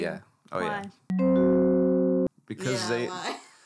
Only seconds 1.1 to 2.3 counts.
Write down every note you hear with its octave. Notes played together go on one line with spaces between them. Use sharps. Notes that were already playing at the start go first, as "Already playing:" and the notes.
Already playing: F#3
C4 C5
F#4
C4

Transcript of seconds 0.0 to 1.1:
yeah. Oh yeah. Why?